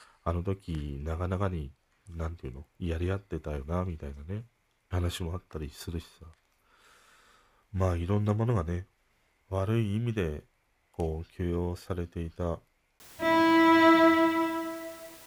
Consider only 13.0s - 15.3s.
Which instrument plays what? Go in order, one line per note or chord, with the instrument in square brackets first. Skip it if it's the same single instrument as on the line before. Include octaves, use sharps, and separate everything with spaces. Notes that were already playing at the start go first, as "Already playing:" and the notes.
[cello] E4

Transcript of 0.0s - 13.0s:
あの時、長々に、なんていうの、やり合ってたよな、みたいなね、話もあったりするしさ。まあ、いろんなものがね、悪い意味で、こう、許容されていた